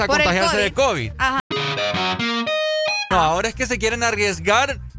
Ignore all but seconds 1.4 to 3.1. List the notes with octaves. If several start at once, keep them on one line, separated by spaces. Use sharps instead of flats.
D3 G#4
C5 D#5
F#2 F#4
A#3
D#5
G#5